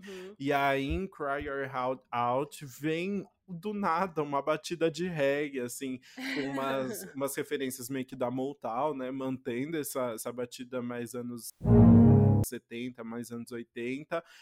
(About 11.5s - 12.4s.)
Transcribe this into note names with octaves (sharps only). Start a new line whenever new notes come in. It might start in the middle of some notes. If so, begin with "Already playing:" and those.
A#1 G#2 G#3 A#3
C#2 G#2 C#3